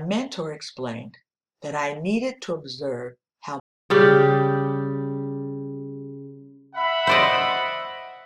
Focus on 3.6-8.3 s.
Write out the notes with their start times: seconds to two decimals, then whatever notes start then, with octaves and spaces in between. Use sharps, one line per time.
3.90 C#3 G3 G4
6.75 E5 F#5 B5
7.07 C5 D5 D#5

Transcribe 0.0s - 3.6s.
mentor explained that I needed to observe how